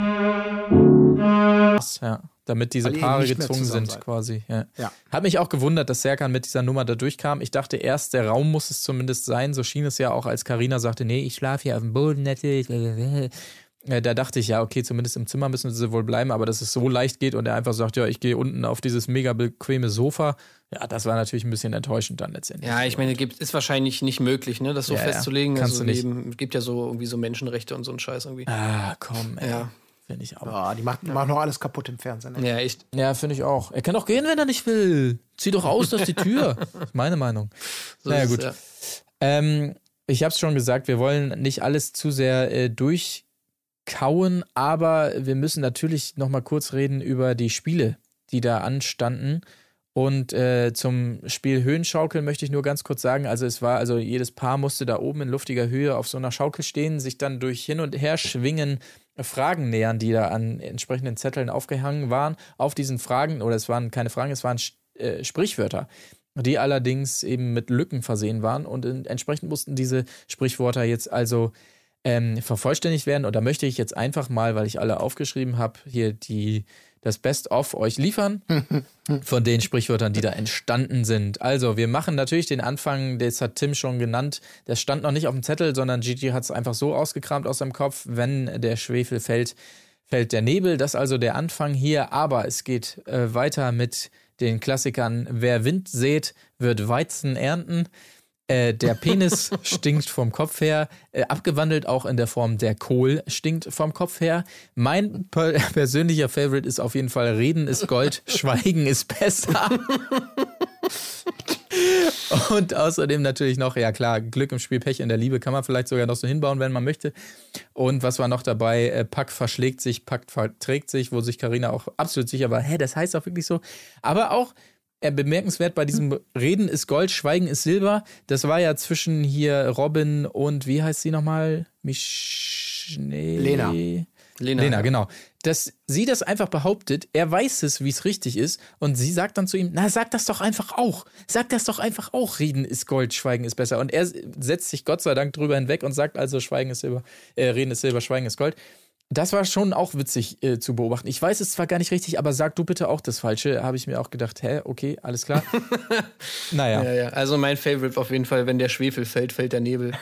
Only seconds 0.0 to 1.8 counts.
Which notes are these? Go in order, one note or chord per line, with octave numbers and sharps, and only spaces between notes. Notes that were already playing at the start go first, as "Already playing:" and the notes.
Already playing: G#3
F2 D3 F#3 A3
G#3